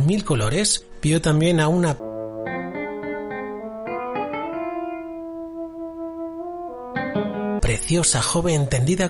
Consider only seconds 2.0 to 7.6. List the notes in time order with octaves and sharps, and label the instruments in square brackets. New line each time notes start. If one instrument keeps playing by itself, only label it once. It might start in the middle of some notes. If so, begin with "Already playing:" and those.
Already playing: [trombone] A2
[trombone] F3 [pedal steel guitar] C4
[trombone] G#3 [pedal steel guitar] D4
[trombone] G#3 [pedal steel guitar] D4
[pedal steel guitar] C4
[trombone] A3
[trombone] B3 [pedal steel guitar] F4
[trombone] D4 [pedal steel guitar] G#4
[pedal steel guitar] A4
[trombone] E4
[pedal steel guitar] F4
[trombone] E4
F4
B3
[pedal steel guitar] C4 [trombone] D4
[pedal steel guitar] G#3
[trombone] B3
[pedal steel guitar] G#3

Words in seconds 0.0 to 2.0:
mil colores, vio también a una